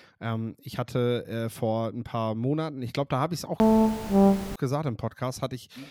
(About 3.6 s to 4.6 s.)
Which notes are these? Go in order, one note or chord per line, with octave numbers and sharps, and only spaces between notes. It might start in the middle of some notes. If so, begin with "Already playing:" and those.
Already playing: A3
G3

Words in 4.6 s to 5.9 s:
gesagt im Podcast, hatte ich